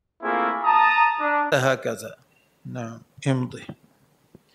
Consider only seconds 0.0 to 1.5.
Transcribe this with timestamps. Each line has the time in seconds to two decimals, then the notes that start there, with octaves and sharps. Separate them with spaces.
0.22 A3 A#3 C4 E4 F4 G#4
0.64 A5 A#5 D#6
1.20 D4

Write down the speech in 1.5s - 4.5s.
هكذا. نعم امضي.